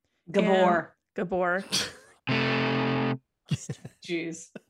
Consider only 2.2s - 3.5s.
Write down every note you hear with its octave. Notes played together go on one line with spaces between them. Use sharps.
C3 A3